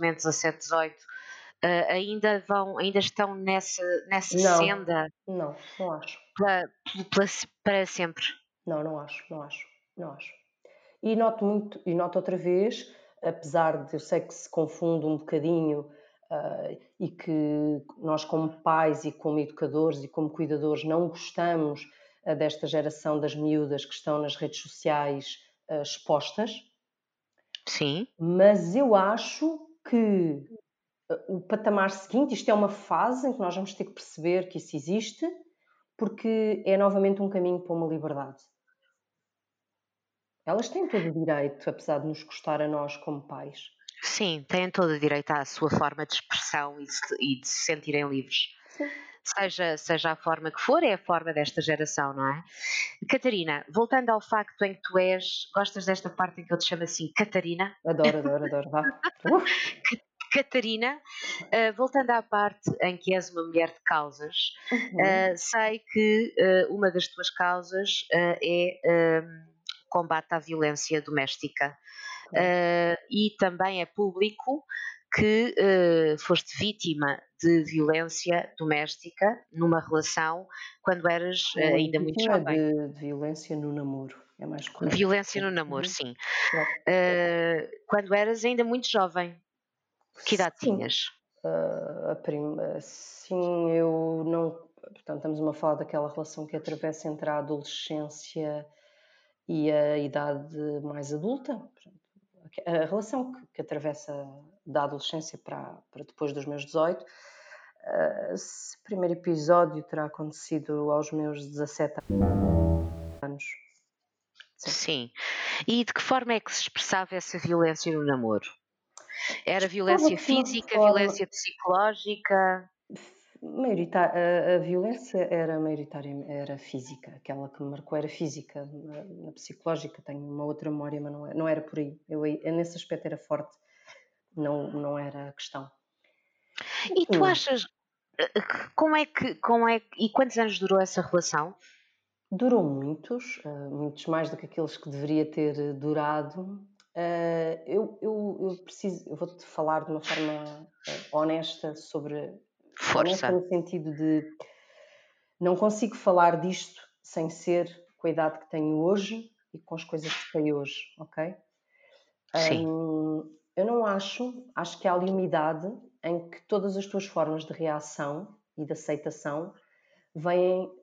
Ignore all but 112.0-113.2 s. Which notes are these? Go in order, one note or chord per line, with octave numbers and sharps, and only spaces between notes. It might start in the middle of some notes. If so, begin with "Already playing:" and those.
G2
F2
G2
E2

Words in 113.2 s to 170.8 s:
anos. Sim. Sim. E de que forma é que se expressava essa violência no namoro? Era violência física, forma... violência psicológica? A, a, violência era maioritária, era física, aquela que me marcou era física, na, na psicológica tenho uma outra memória, mas não era, é, não era por aí. Eu, eu, nesse aspecto era forte, não, não era a questão. E tu achas, eh, como é que, como é, e quantos anos durou essa relação? Durou muitos, eh, muitos mais do que aqueles que deveria ter durado. Eh, eu, eu, eu preciso, eu vou-te falar de uma forma honesta sobre Força. No sentido de não consigo falar disto sem ser com a idade que tenho hoje e com as coisas que sei hoje, ok? Sim. Um, eu não acho, acho que há ali uma idade em que todas as tuas formas de reação e de aceitação vêm